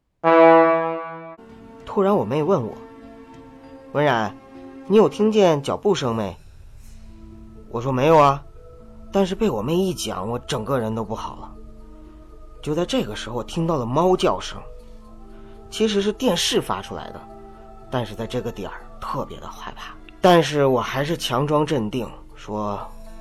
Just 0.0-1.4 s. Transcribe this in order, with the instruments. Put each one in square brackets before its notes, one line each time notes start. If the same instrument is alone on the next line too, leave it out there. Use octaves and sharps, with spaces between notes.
[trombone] E3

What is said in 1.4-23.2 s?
突然，我妹问我：“文然，你有听见脚步声没？”我说：“没有啊。”但是被我妹一讲，我整个人都不好了。就在这个时候，我听到了猫叫声，其实是电视发出来的，但是在这个点儿特别的害怕。但是我还是强装镇定，说